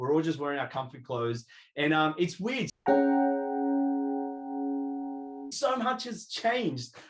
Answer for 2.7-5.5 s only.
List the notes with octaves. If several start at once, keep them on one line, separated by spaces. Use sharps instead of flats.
C#4 G#4 F#5 G5 A#5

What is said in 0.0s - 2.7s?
We're all just wearing our comfy clothes, and um, it's weird.